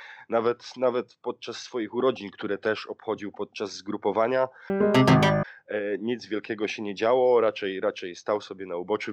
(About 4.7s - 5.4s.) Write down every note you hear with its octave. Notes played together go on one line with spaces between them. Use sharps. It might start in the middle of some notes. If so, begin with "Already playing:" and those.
Already playing: G3
G#3
C3
G#1 C3
G3